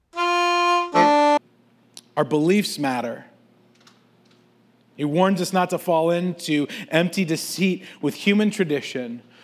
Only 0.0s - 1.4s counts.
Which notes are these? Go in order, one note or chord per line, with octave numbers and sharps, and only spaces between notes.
F4
F3 A3 D4